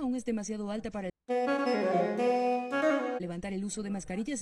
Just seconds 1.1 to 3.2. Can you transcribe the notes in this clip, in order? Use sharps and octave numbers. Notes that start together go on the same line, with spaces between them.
B3
C#4
C#4
B3
G#3
F#3
F3
G#3
B3
C#4
D#4
C#4
B3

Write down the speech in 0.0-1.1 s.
aún es demasiado alta para